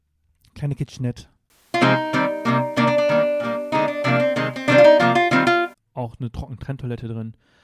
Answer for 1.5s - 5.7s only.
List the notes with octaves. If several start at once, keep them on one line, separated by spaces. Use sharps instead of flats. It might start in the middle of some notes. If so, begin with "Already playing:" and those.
F4
C3 F3 G#3 C4 D#4
D#3 G3 C4
C3 G3 A#3
C3 D#3 A#3 D4
D4
D4
D#3 G3 A#3
A#2 G3 A#3
D3 G#3 C4 D#4
D4
C3 F3 A#3 D4
C4
C3 D#3 G#3 C4
C4
C3 D#3 G3 C4 D4
F4
D#4
C3 F3 A#3 F4
F4
D#3 G3 C4 F4
F4